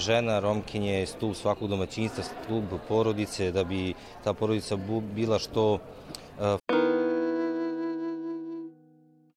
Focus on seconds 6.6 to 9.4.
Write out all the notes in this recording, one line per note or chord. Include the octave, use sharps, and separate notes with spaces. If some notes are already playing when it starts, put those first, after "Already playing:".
D#3 B3 E4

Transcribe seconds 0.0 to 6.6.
žena Romkinje je stup svakog domaćinstva, stup porodice, da bi ta porodica bila što e,